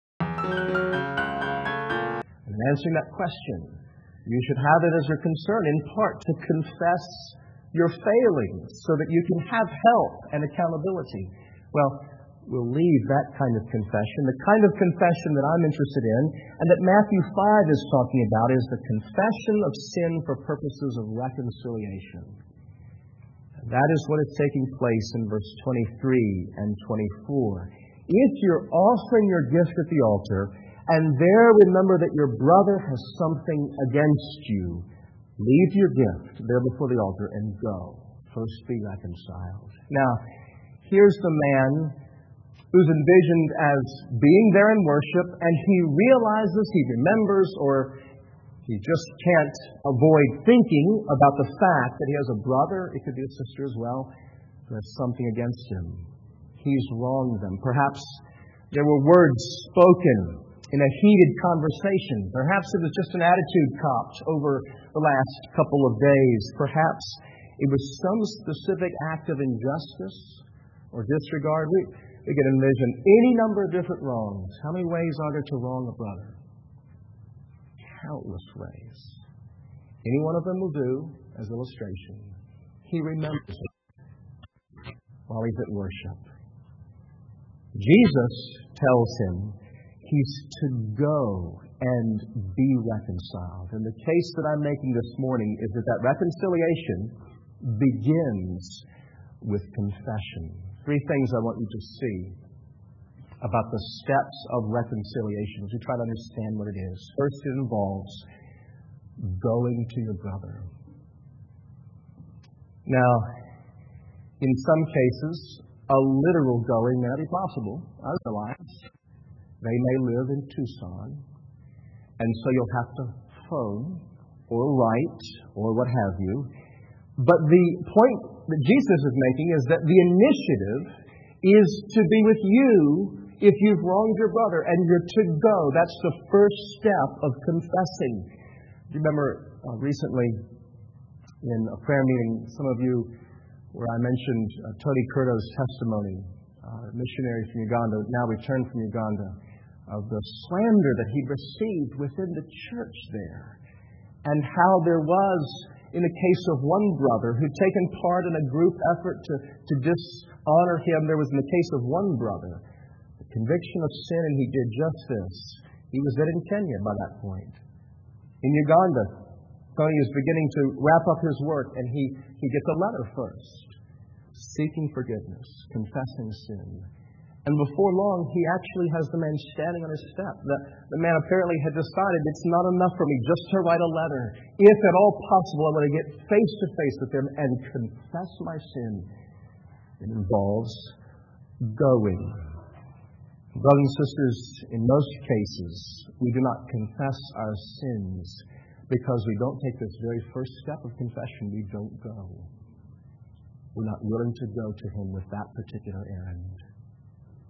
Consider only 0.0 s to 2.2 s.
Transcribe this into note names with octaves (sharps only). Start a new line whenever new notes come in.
E2
E6
F#3
G6
F#6
F#3
F6
C#3 G6
C#2 F#6
C#3 G6
A3 G#6
A#2 G6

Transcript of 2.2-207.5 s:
And in answering that question, you should have it as your concern, in part, to confess your failings so that you can have help and accountability. Well, we'll leave that kind of confession. The kind of confession that I'm interested in and that Matthew 5 is talking about is the confession of sin for purposes of reconciliation. That is what is taking place in verse 23 and 24. If you're offering your gift at the altar and there remember that your brother has something against you, leave your gift there before the altar and go. First be reconciled. Now, here's the man who's envisioned as being there in worship, and he realizes, he remembers, or he just can't avoid thinking about the fact that he has a brother, it could be a sister as well, who has something against him. He's wronged them. Perhaps there were words spoken in a heated conversation. Perhaps it was just an attitude copped over the last couple of days. Perhaps it was some specific act of injustice or disregard. We, we can envision any number of different wrongs. How many ways are there to wrong a brother? Countless ways. Any one of them will do as illustration. He remembers it while he's at worship. Jesus tells him he's to go and be reconciled. And the case that I'm making this morning is that that reconciliation begins with confession. Three things I want you to see about the steps of reconciliation as we try to understand what it is. First, it involves going to your brother. Now, in some cases, a literal going may not be possible. Otherwise, they may live in Tucson, and so you'll have to phone or write or what have you. But the point that Jesus is making is that the initiative is to be with you if you've wronged your brother, and you're to go. That's the first step of confessing. Do you remember uh, recently in a prayer meeting, some of you, where I mentioned uh, Tony Curto's testimony, uh, missionary from Uganda, now returned from Uganda, of the slander that he received within the church there, and how there was in the case of one brother who'd taken part in a group effort to, to dishonor him. There was in the case of one brother the conviction of sin, and he did just this. He was then in Kenya by that point. In Uganda, Tony is beginning to wrap up his work, and he, he gets a letter first, seeking forgiveness, confessing sin. And before long, he actually has the man standing on his step. The, the man apparently had decided it's not enough for me just to write a letter. If at all possible, I'm going to get face to face with him and confess my sin. It involves going. Brothers and sisters, in most cases, we do not confess our sins because we don't take this very first step of confession. We don't go. We're not willing to go to him with that particular errand.